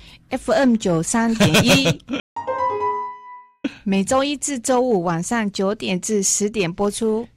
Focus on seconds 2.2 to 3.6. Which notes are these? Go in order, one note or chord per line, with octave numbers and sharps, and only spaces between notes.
A#5
C5
B5
G#4
B5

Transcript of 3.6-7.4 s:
每周一至周五晚上九点至十点播出。